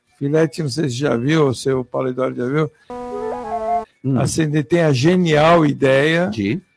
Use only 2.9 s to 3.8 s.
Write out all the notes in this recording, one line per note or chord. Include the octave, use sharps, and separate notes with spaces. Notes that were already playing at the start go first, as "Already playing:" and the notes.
Already playing: B3
G#4
A4
G#5
A3 G#5
F5
E5
F5